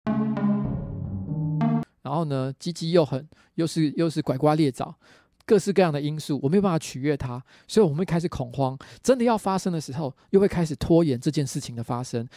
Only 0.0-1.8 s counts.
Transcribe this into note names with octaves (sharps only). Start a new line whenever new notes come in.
C#3 A3
G#3
E1 G2 C#3 F3
F1 F#2 G3
D#3 D4
A#3